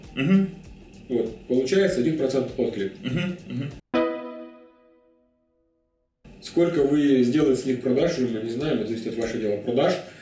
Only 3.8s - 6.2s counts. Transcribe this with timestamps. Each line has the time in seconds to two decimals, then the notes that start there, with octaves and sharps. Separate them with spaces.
3.94 B3 E4 B4 D#5